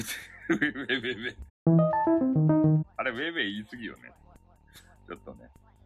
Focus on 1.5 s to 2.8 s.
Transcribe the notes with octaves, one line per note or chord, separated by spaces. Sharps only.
E3
D#5
A5
E4
C4
D#3
D#4
D#3